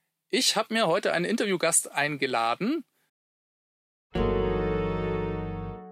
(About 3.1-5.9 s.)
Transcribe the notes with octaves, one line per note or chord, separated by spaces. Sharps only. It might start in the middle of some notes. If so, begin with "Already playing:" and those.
G1 E3 F#3 G#3 A#3 D#4 F#4 A4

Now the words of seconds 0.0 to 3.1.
Ich habe mir heute einen Interviewgast eingeladen